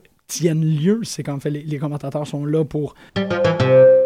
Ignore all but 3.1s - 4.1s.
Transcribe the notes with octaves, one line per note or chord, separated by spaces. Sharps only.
G3
F3
E3
C3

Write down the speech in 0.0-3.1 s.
tiennent lieu. C'est qu'en fait, les, commentateurs sont là pour